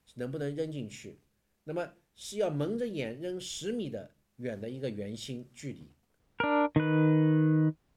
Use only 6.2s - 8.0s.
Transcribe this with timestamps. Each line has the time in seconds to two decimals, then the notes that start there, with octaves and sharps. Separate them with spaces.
6.40 D4 A#4
6.76 D#3 B4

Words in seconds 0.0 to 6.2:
能不能扔进去？那么是要蒙着眼扔十米的远的一个圆心距离。